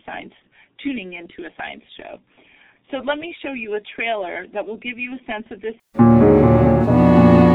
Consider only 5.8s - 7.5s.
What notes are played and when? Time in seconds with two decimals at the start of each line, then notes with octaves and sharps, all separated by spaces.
5.98 D#2 A#2 D3 F#3
6.21 G#2
6.43 A#2
6.65 A#2
6.87 B1 F2 B2 F3 B3 D4 F#4
7.17 A#2